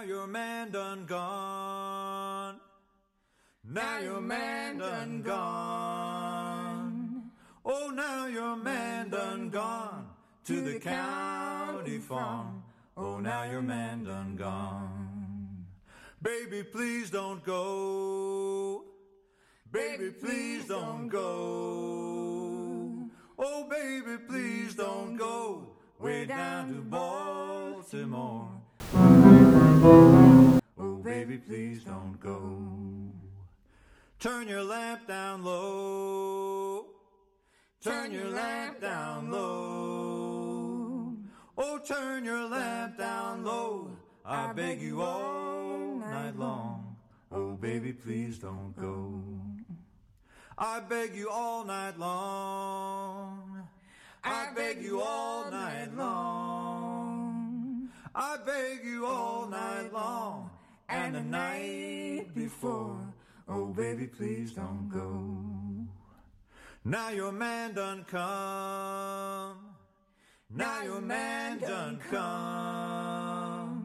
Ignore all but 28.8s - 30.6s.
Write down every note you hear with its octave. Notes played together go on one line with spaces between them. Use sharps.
E2 C3 F#3
G3
D#3
E2 C3 E3
F#3